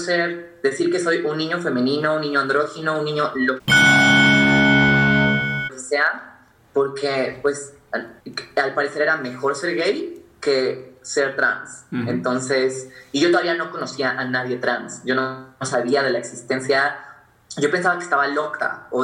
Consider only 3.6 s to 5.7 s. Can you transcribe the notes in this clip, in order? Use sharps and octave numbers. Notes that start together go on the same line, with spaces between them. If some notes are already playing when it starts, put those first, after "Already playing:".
C#2 F#5 F#6 C#7 G7